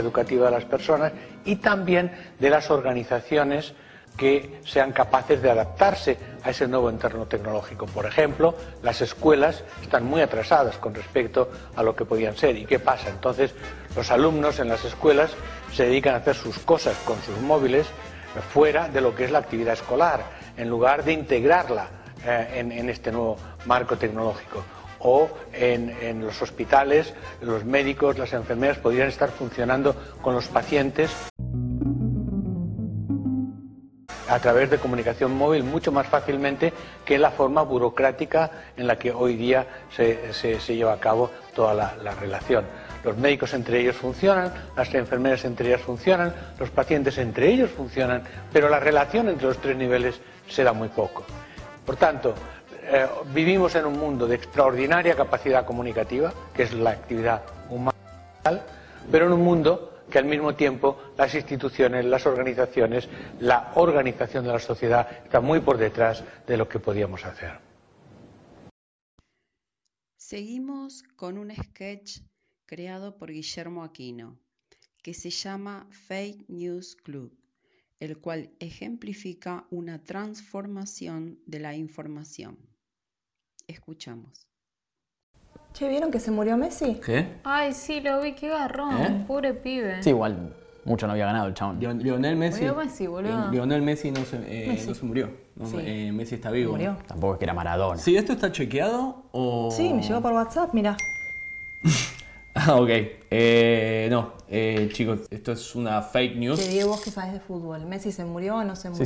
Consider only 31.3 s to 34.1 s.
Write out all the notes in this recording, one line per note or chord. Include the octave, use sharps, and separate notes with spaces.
B1
B2
B1
D4
B2 C#4
B1 A3
B2 G#3
G#3
A1 G3
G#2 F#3
F3
A1
G#2 A3
A1
G#2 C#4
C4